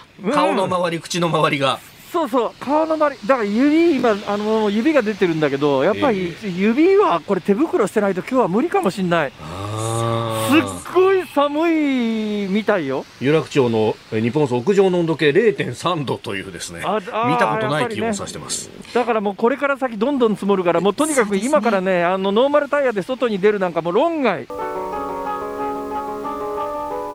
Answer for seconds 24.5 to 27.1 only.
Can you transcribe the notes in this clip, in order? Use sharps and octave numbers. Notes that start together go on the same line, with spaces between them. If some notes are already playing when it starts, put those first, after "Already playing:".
Already playing: B3 D4
F#4 A4
F#3
C#4 G#4
F#3
C#4 G#4
G#3
C#4 G#4
G#3
C#4 G#4
G#3
D4 G#4 D5
G#3
D4 G#4 D5
D4
G#4 B4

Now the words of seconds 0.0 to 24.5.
顔の周り、口の周りが。そうそう。顔の周り。だから指今あの指が出てるんだけどやっぱり指はこれ手袋してないと今日は無理かもしれない。すっごい寒いみたいよ。有楽町の日本総屋上の温度計0.3度というですね。見たことない気温さしてます、ね、だからもうこれから先どんどん積もるからもうとにかく今からねあのノーマルタイヤで外に出るなんかも論外。